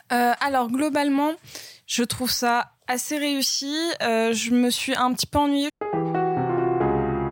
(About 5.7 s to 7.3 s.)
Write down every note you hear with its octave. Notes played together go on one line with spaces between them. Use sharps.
G#4
E3 G4
F#4
C3
F4
F#4
C#2 G#4